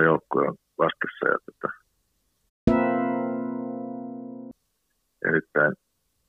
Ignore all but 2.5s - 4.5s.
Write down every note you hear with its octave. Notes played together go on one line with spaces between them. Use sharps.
A#3 C4 F4 A#4 B4 E5